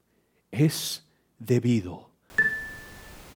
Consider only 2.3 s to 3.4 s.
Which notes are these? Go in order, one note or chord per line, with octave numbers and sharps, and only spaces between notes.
A6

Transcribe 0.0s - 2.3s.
es debido